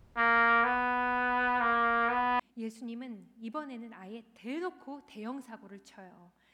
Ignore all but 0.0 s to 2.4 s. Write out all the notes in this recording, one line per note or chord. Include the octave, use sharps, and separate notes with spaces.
A#3
B3
A#3
B3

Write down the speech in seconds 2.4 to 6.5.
예수님은 이번에는 아예 대놓고 대형 사고를 쳐요.